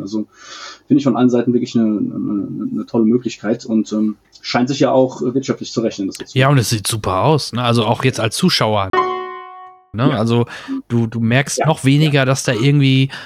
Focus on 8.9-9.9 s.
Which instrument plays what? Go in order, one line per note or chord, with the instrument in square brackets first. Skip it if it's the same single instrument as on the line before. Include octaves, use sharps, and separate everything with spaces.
[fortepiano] F#4 C6